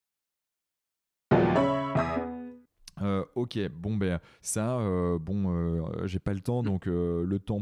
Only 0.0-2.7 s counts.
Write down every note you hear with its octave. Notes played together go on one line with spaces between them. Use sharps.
D#2 A#2 F3 F#3 G#3 B3
C#3 C#5 E5 B5
E2 E5 D#6
B3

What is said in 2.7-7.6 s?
euh, ok, bon ben ça, euh, bon, euh, j'ai pas le temps, donc le temps